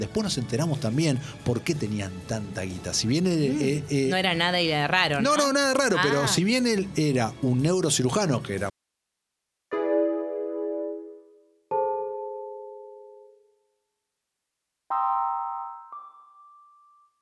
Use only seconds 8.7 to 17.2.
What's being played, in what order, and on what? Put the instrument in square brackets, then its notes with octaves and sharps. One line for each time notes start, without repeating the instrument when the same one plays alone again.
[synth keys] E4 G#4 B4 D5
[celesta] G#4 A4 C5 A5
[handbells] G5 A#5 C6 D#6 E6
D6